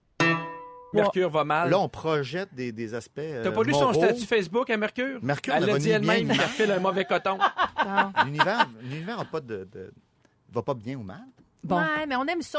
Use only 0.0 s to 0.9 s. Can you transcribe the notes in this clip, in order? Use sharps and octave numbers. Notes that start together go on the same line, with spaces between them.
E3